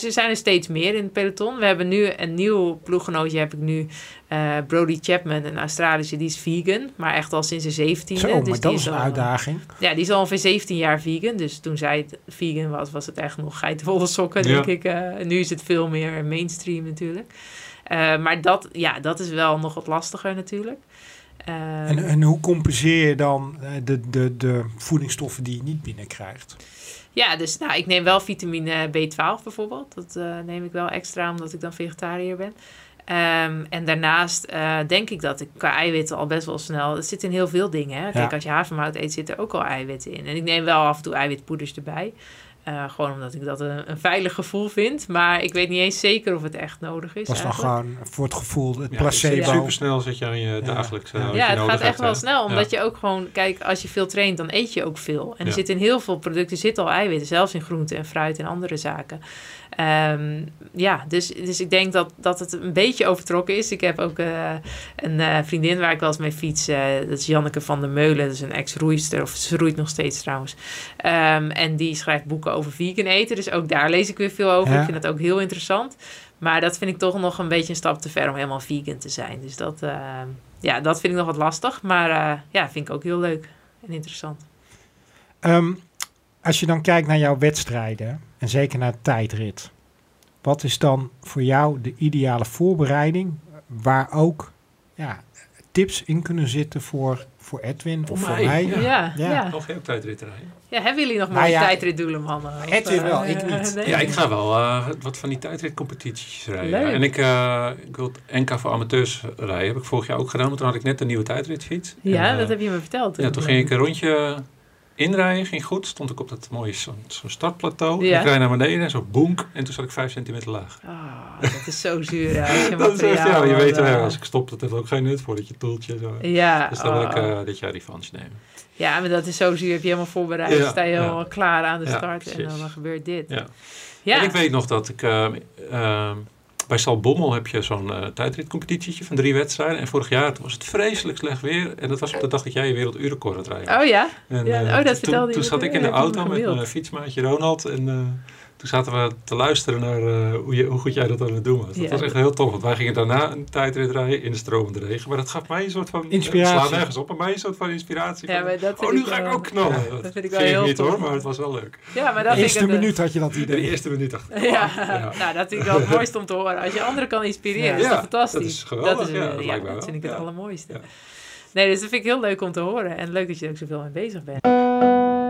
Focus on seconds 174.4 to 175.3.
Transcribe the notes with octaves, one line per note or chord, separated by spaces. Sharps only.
B3
B3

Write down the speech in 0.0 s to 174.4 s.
Er zijn er steeds meer in het peloton. We hebben nu een nieuw ploeggenootje, heb ik nu. eh, Brody Chapman, een Australische, die is vegan. Maar echt al sinds de 17e. Zo, maar dus dat die is een al- uitdaging. Ja, die is al ongeveer 17 jaar vegan. Dus toen zij vegan was, was het echt nog geitenvolle sokken, Ja. denk ik. Eh, nu is het veel meer mainstream natuurlijk. Eh, maar dat, ja, dat is wel nog wat lastiger natuurlijk. Eh, En, en hoe compenseer je dan eh, de, de, de voedingsstoffen die je niet binnenkrijgt? ja, dus nou, ik neem wel vitamine B12 bijvoorbeeld. Dat eh, neem ik wel extra omdat ik dan vegetariër ben. Ehm, en daarnaast eh, denk ik dat ik qua eiwitten al best wel snel... Het zit in heel veel dingen. Hè? Kijk, Ja. als je havermout eet, zit er ook al eiwitten in. En ik neem wel af en toe eiwitpoeders erbij. Eh, gewoon omdat ik dat een, een veilig gevoel vind. Maar ik weet niet eens zeker of het echt nodig is. Dat is dan gewoon voor het gevoel, het Ja, placebo. Super snel zit je aan je dagelijkse. Ja. Ja, je het nodig gaat echt hebt, wel snel. Omdat Ja. je ook gewoon, kijk, als je veel traint, dan eet je ook veel. En er zit in heel veel producten zitten al eiwitten, zelfs in groenten en fruit en andere zaken. Ehm, ja, dus, dus ik denk dat, dat het een beetje overtrokken is. Ik heb ook eh, een eh, vriendin waar ik wel eens mee fiets. eh, dat is Janneke van der Meulen. Dat is een ex-roeister, of ze roeit nog steeds trouwens. Ehm, en die schrijft boeken over vegan eten. Dus ook daar lees ik weer veel over. Ja. Ik vind dat ook heel interessant. Maar dat vind ik toch nog een beetje een stap te ver om helemaal vegan te zijn. Dus dat, eh, ja, dat vind ik nog wat lastig. Maar ja, vind ik ook heel leuk en interessant. Ehm, als je dan kijkt naar jouw wedstrijden en zeker naar de tijdrit. Wat is dan voor jou de ideale voorbereiding waar ook ja, tips in kunnen zitten voor, voor Edwin of voor mij, mij? Ja, Ja. ja. Ja. ja. Nog geen tijdrit rijden. hebben jullie nog Nou mooie ja, tijdritdoelen, mannen? Of, Edwin eh, wel, ik niet. nee? Ja, ik ga wel eh, wat van die tijdritcompetities rijden. Leuk. En ik, eh, ik wil het NK voor amateurs rijden. Heb ik vorig jaar ook gedaan, want toen had ik net een nieuwe tijdritfiets. Ja, En, dat heb je me verteld. Ja, toen ging ik een rondje inrijden, ging goed. Stond ik op dat mooie zo'n startplateau. Ja. Ik rijd naar beneden en zo boenk. En toen zat ik vijf centimeter laag. Ah, dat is zo zuur. Dat is echt, ja, je weet eh, wel, als ik stop, dat heeft ook geen nut voor dat je toeltje zo. Ja, Dus dan wil ik oh. eh, dit jaar revanche nemen. ja, maar dat is zo zuur. Heb je helemaal voorbereid. Ja, sta je helemaal klaar aan de start. en dan gebeurt dit. Ja. Ja. En ik weet nog dat ik... eh, bij Salbommel heb je zo'n eh tijdritcompetitietje van drie wedstrijden. En vorig jaar toen was het vreselijk slecht weer. En dat was op de dag dat jij je werelduurrecord had rijden. Oh ja? En, Ja, eh, oh, dat toen- Toen me. zat ik in de auto met mijn fietsmaatje Ronald. En eh, toen zaten we te luisteren naar eh, hoe, je, hoe goed jij dat aan het doen was. Dat Ja. was echt heel tof. Want wij gingen daarna een tijdrit rijden in de stromende regen. Maar dat gaf mij een soort van... Inspiratie. Het slaat nergens op. Maar mij een soort van inspiratie. Ja, maar dat oh, nu ga ik ook knallen. Ja, dat vind ik wel heel niet tof. hoor, maar het was wel leuk. Ja, maar De dat vind eerste eh, minuut had je dat De idee. eerste minuut dacht ik, Ja, ja. nou dat vind ik wel het mooiste om te horen. Als je anderen kan inspireren, Ja. is dat Ja, fantastisch. dat is geweldig, Dat, is, ja, eh, dat lijkt vind ik het Ja. allermooiste. Nee, dus dat vind ik heel leuk om te horen. En leuk dat je er ook zoveel mee bezig bent.